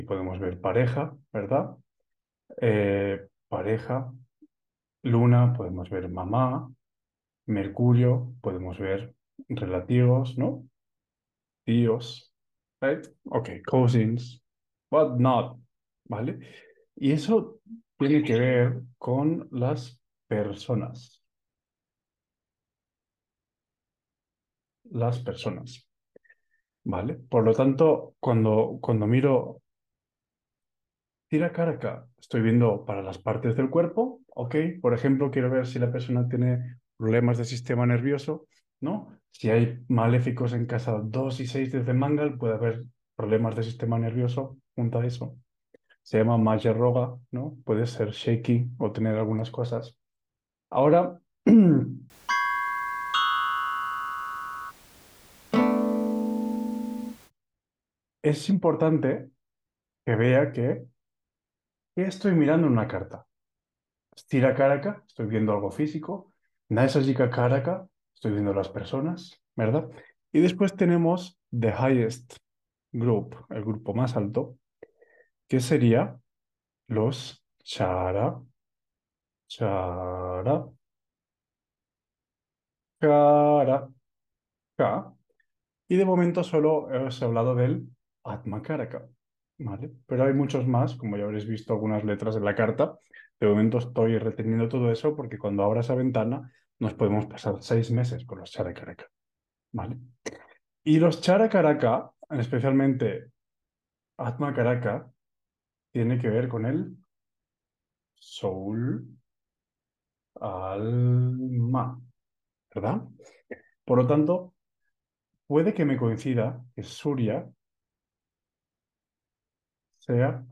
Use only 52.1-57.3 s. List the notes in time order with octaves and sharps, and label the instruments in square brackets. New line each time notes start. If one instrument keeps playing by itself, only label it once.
[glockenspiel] B5 C#6 G6 G#6 C7
C#6 D#6 E6 F#6 F7 F#7
[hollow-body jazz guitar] A3 B3 D4